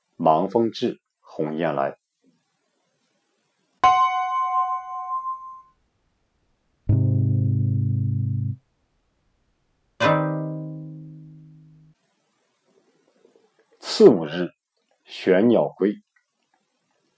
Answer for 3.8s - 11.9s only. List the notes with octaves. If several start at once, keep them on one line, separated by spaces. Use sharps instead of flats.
F#5 C6
G#2 C3
D#3 C4 G4 B4 C5 D5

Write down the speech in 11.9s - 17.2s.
次五日，玄鸟归。